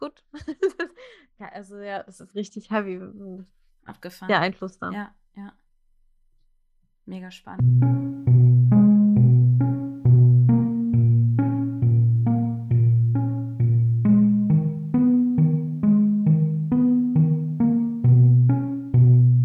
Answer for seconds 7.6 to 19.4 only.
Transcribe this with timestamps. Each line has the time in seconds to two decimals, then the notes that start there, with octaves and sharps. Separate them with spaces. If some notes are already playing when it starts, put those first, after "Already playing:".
Already playing: B2
7.82 C#4
8.27 B2
8.72 G#3
9.16 B2
9.61 C#4
10.05 B2
10.49 A#3
10.93 A#2
11.39 C#4
11.82 A#2
12.26 A#3
12.71 A#2
13.15 C#4
13.60 A#2
14.05 G#3
14.50 D#3
14.94 B3
15.38 D#3
15.83 G#3
16.26 D#3
16.72 B3
17.16 D#3
17.60 A#3
18.04 B2
18.49 C#4
18.94 B2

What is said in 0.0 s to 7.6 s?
gut. ja, also ja, es ist richtig heavy. Abgefahren. Der Einfluss dann. Ja, ja. Mega spannend.